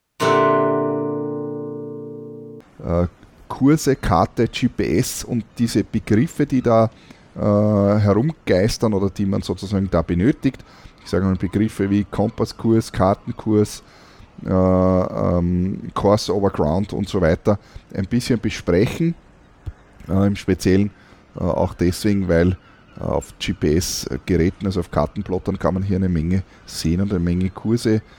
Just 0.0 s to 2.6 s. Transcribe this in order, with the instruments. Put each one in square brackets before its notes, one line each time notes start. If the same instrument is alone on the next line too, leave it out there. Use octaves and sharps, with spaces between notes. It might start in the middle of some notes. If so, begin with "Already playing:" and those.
[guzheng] A#2 D3 C4 G4 E5 F#5